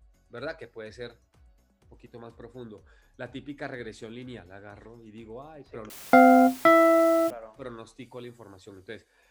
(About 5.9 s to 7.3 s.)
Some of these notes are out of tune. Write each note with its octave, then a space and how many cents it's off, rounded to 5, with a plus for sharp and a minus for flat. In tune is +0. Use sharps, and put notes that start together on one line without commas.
C4 -30 F5 +0
E4 +0 E5 +5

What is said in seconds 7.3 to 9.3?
pronostico la información. Entonces,